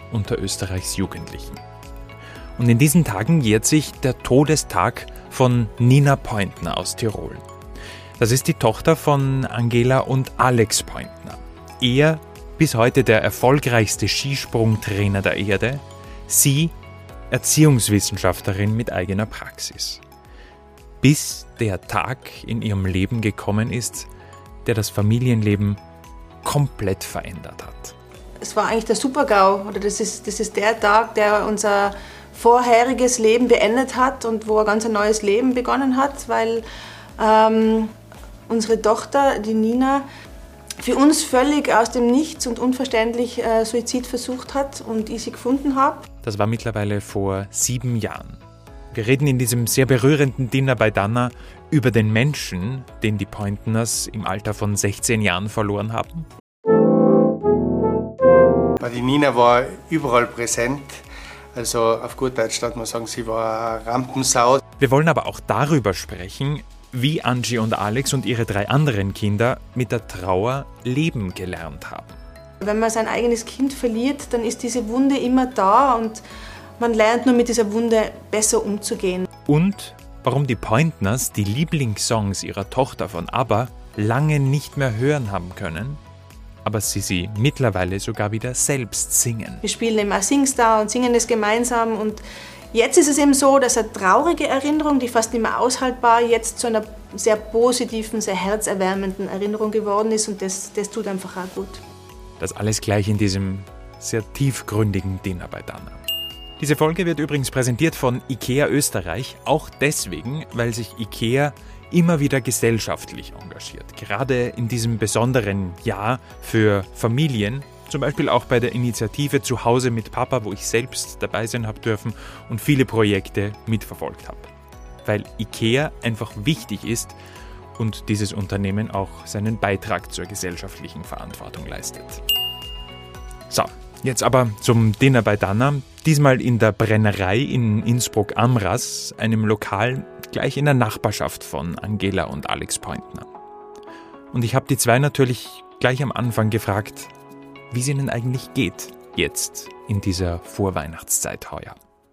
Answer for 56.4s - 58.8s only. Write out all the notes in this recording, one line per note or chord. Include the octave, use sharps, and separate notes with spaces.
G2 E3 A3 C4 A4
G4
E2 B2 F#3 A3 G#4
A4
E2 C3 F3 A#3 C5